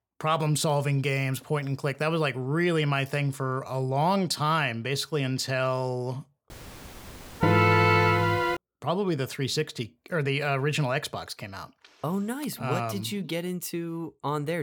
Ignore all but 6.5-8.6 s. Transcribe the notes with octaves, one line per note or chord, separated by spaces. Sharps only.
G#2 E3 F4 A4 B4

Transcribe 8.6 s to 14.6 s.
probably the 360 or the uh, original Xbox came out. Oh nice. What Um, did you get into on there?